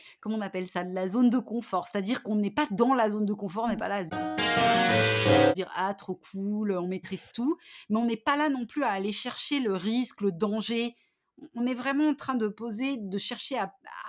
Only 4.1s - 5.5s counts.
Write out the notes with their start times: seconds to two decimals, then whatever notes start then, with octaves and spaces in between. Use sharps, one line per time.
4.11 D#4 F#5
4.38 G#3 A#3
4.57 C3 A#3
4.73 F#3
4.89 A2 G4 B4
5.25 G#2 C#3 B3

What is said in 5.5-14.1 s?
dire ah trop cool, on maîtrise tout, mais on n'est pas là non plus à aller chercher le risque, le danger. On est vraiment en train de poser, de chercher à,